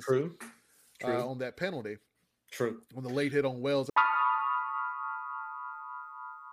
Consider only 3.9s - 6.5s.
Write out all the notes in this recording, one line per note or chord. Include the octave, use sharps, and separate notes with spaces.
A5 B5 C#6 D#6 F6